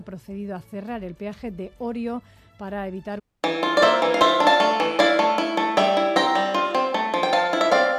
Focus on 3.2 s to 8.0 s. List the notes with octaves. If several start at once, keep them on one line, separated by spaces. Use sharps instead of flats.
E3
F4
D5
A#3 C5 E5
E3
F5
F4 C5 E5
D4
F5 A5
A3
E3
E4 D5 F5
A3
E4
A3
G3 E5 G5
E4
C4 G5 A#5
G3
F4
C4
A3
F3
G5
F3 F5 A5
E4
E5
C4 D5 F5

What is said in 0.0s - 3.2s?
ha procedido a cerrar el peaje de Orio para evitar